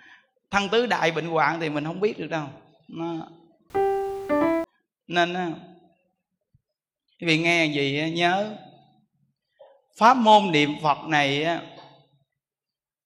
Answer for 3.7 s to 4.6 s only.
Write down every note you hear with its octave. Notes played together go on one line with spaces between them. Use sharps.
G4
D4
E4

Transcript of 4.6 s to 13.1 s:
nên quý vị nghe gì nhớ pháp môn niệm phật này